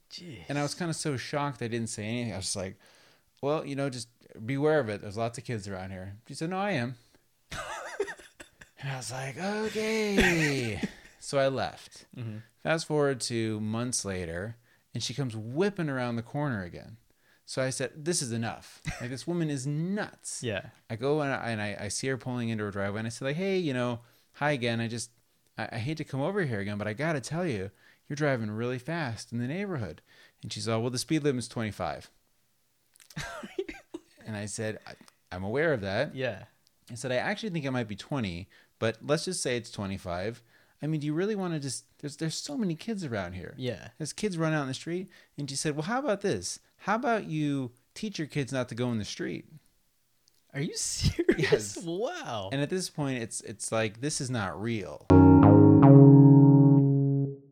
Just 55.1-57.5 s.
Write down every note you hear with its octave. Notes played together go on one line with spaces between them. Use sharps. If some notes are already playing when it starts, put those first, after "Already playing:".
Already playing: F#2 D#3 F#3 C#4
G#2
C#3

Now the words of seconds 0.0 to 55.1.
Jeez. And I was kind of so shocked I didn't say anything. I was just like, well, you know, just beware of it. There's lots of kids around here. She said, no, I am. and I was like, okay. so I left. Mm-hmm. Fast forward to months later, and she comes whipping around the corner again. So I said, this is enough. Like, this woman is nuts. Yeah. I go and, I, and I, I see her pulling into her driveway, and I say, like, hey, you know, hi again. I just, I, I hate to come over here again, but I got to tell you, you're driving really fast in the neighborhood. And she's all, well, the speed limit is 25. and I said, I, I'm aware of that. Yeah. I said, I actually think it might be 20, but let's just say it's 25. I mean, do you really want to just, there's, there's so many kids around here. Yeah. There's kids running out in the street. And she said, well, how about this? How about you teach your kids not to go in the street? Are you serious? Yes. Wow. And at this point, it's it's like this is not real.